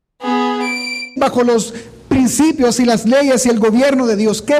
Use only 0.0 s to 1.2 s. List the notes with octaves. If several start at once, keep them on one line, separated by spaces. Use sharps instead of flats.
B3 G#4
D7